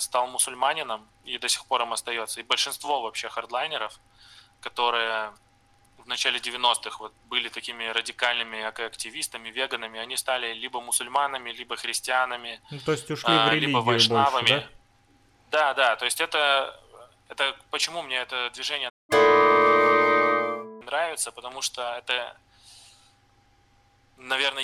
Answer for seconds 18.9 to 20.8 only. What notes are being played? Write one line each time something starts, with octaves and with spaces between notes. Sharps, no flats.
A#2 A3 D#4 E4 F#5 C6 D6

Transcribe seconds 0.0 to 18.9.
стал мусульманином и до сих пор им остается. И большинство вообще хардлайнеров, которые в начале 90-х вот были такими радикальными активистами, веганами, они стали либо мусульманами, либо христианами, ну, то есть ушли в э, либо вайшнавами. Больше, да? да, да, то есть это, это почему мне это движение